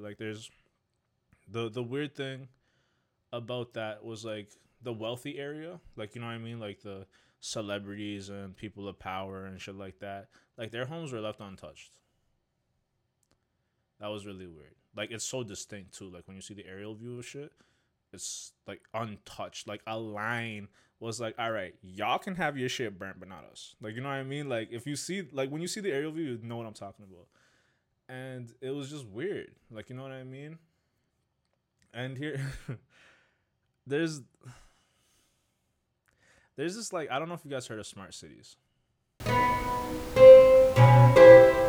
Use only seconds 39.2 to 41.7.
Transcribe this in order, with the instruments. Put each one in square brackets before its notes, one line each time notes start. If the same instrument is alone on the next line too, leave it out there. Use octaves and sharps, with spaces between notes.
[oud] B3 D#4
C4
B2 C#4
E4 G4 C5